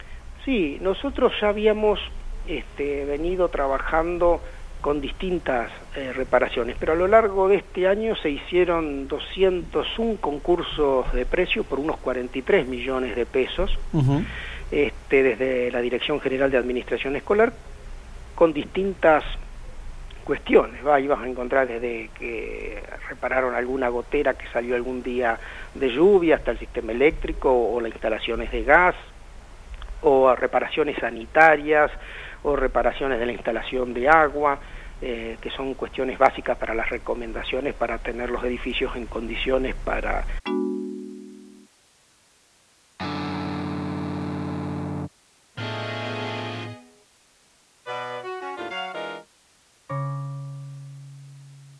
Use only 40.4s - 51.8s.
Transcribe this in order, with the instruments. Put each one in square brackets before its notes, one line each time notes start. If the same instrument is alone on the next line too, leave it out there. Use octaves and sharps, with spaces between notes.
[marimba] G#3 B3 D4 F#4
[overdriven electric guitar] F#2 D3
[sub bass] A2 [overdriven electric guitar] F3 D4 [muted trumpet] A3 [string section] B3 G#4 D#5
[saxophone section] B2 B4 D5
F#4
C#4 F#4
D#2 A2 D4 F4
F#3 F#4 C#5 F5
E3 G#3 D4 F4 A#4 D#5
[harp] C#3 C#5 D6 A#6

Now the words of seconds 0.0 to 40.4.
Sí, nosotros ya habíamos este, venido trabajando con distintas eh, reparaciones, pero a lo largo de este año se hicieron 201 concursos de precio por unos 43 millones de pesos, este, desde la Dirección General de Administración Escolar, con distintas cuestiones. ¿va? Ahí vas a encontrar desde que repararon alguna gotera que salió algún día de lluvia hasta el sistema eléctrico o las instalaciones de gas o reparaciones sanitarias o reparaciones de la instalación de agua, eh, que son cuestiones básicas para las recomendaciones para tener los edificios en condiciones para,